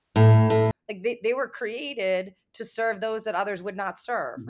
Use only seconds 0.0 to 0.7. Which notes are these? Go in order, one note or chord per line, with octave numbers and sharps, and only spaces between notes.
A2
A2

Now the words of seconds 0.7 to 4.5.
Like they, they were created to serve those that others would not serve mm-hmm.